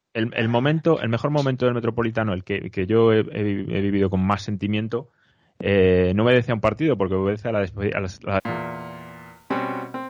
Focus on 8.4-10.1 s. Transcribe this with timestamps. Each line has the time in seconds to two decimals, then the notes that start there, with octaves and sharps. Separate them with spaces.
8.45 E2 A#2
9.50 B2 G3 C4 C#4 F#4
9.94 C4